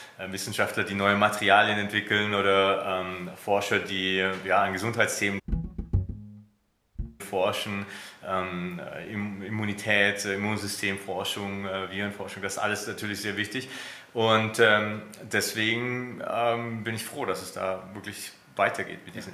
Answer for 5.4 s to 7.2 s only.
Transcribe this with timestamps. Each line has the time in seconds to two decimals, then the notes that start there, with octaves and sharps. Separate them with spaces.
5.48 D#3
5.52 E3
5.64 F#3
5.78 E3
5.93 F#2
6.09 G#2
6.99 A#2